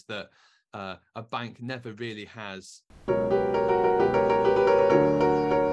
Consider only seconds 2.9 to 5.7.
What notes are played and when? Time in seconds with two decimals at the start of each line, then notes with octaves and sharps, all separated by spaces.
3.08 C#2 B2 F#3 A#4 C#5
3.31 G4 B4
3.54 A#4 C#5
3.68 F#4 A#4
3.84 F#4 A#4
3.99 C#2 B2 F#3 G4 B4
4.14 A#4 C#5
4.30 A#4 C#5
4.45 G4 B4
4.56 G4 B4
4.67 A#4 C#5
4.79 A#4 C#5
4.90 D2 D3 F#3 A#4 C#5
5.21 F#4 A#4
5.51 A#4 C#5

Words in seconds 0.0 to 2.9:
that uh, a bank never really has,